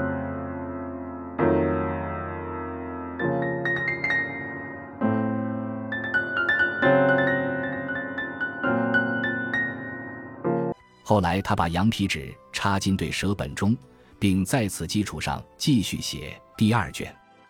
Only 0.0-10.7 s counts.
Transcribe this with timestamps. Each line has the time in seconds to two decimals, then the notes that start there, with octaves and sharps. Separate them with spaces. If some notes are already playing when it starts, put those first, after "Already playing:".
Already playing: F2 C#3 F#3 A3 C4 F#6
1.38 F2 D#3 F#3 A3
3.19 C#3 F3 A#3 A6
3.42 A#6
3.65 A#6
3.76 A#6
3.88 C7
4.04 C7
4.10 A#6
5.01 A2 A3 C4
5.92 A6
6.04 A6
6.14 F#6
6.37 F6
6.49 A6
6.59 F#6
6.82 C#3 F#3 C4 A6
7.09 F#6
7.18 A6
7.27 A#6
7.63 A6
7.73 A#6
7.88 F#6
7.95 A6
8.18 A6
8.41 F#6
8.63 A#2 F#3 C4 F6
8.94 F#6
9.24 A6
9.54 A#6
10.44 C#3 F3 A#3